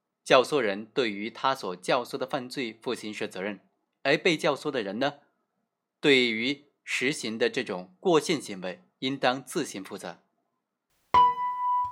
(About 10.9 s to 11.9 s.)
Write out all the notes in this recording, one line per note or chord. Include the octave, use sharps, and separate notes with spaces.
B5